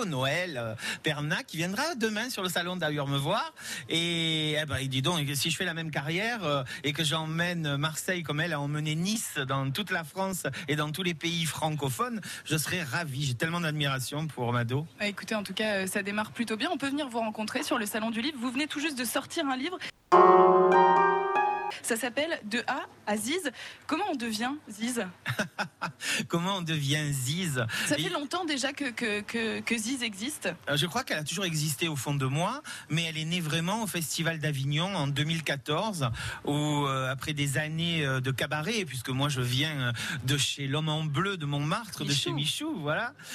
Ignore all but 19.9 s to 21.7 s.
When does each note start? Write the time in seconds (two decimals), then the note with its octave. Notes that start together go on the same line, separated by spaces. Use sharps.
20.12 F3 F#3 G#3
20.72 G5 A#5
20.96 G4
21.35 G#5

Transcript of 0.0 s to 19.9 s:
Noël, euh, Perna qui viendra demain sur le salon d'ailleurs me voir. Et eh ben, dis donc, si je fais la même carrière euh, et que j'emmène Marseille comme elle a emmené Nice dans toute la France et dans tous les pays francophones, je serais ravi. J'ai tellement d'admiration pour Mado. Écoutez, en tout cas, euh, ça démarre plutôt bien. On peut venir vous rencontrer sur le salon du livre. Vous venez tout juste de sortir un livre.